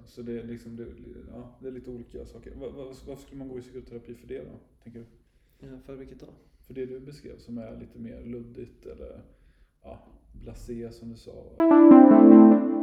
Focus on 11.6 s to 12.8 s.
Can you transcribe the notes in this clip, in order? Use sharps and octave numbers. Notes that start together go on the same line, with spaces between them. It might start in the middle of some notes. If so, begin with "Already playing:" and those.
Already playing: E4
D4
C4
A3
C4
D4